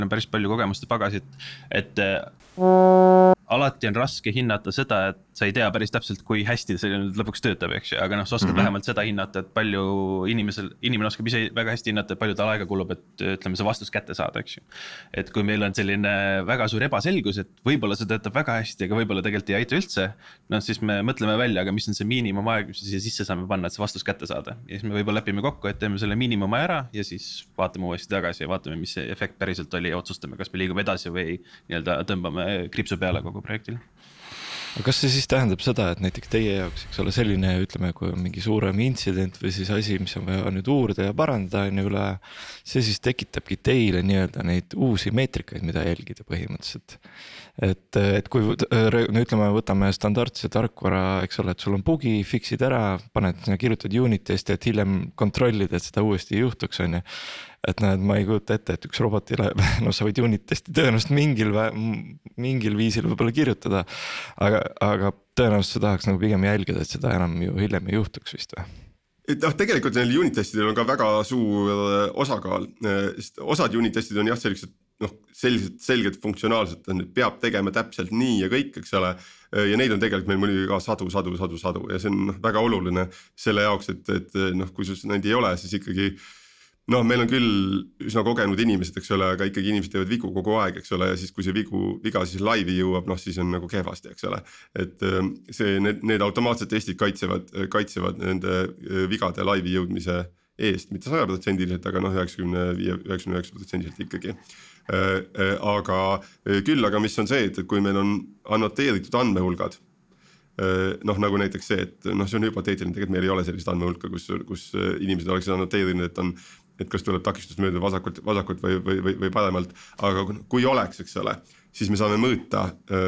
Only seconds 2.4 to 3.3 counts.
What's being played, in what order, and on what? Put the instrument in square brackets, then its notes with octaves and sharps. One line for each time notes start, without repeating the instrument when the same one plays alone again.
[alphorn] F#3